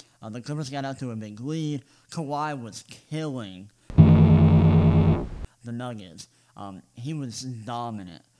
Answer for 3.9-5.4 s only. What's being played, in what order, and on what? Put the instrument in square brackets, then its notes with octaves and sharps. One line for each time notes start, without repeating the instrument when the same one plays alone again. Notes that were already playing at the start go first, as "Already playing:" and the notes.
[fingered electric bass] F#2 D#3 E3 A3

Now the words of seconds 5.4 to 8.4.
the Nuggets. Um, he was dominant